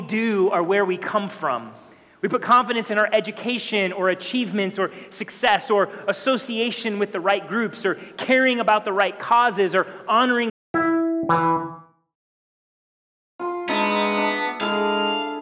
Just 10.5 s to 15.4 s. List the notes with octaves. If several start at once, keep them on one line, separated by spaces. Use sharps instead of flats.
E4
E3
F4 C6
G#3 B3 D4 D#4 E5
D4
G#3 E4 G#4 A4 F5